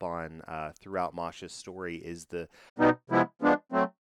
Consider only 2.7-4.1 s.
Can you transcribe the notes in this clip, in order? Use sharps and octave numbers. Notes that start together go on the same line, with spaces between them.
B2 G3 B3 D#4
C3 F3 G#3 B3 E4
F3 G#3 B3 D4
F#3 A3 C4